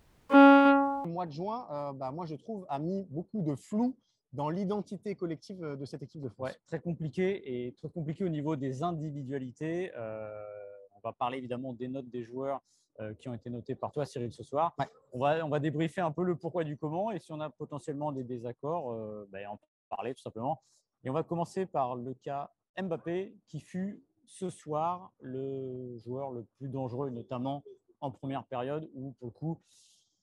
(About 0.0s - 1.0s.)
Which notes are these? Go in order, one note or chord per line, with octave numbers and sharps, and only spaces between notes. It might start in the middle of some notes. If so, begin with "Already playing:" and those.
C#4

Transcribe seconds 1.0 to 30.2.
mois de juin, euh, bah, moi je trouve, a mis beaucoup de flou dans l'identité collective euh, de cette équipe de France. Ouais, très compliqué et très compliqué au niveau des individualités. Euh, on va parler évidemment des notes des joueurs euh, qui ont été notés par toi, Cyril, ce soir. Ouais. On, va, on va débriefer un peu le pourquoi du comment et si on a potentiellement des désaccords, ben, en parler tout simplement. Et on va commencer par le cas Mbappé qui fut ce soir le joueur le plus dangereux, notamment en première période où pour le coup,